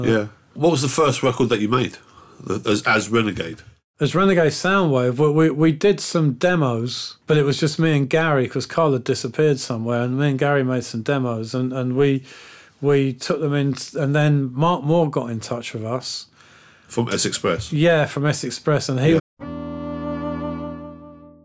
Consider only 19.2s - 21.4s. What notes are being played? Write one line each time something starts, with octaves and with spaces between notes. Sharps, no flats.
E2 D4